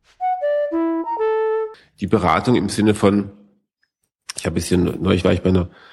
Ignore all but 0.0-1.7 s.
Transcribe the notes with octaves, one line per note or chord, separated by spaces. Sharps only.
F#5
D5
E4
A#5
A4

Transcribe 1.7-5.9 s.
die Beratung im Sinne von, ich habe ein bisschen, neulich war ich bei einer